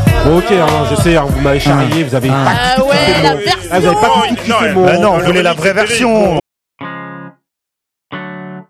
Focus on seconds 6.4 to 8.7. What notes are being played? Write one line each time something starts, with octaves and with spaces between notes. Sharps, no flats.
C#3 F3 G#3
D3 F#3 A3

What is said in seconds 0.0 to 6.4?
ok hein, je sais hein, vous m'avez charrié vous avez pas Ah ouais, la version. Ah, vous avez pas tout non, mon- Bah non, on voulait la remix vraie version.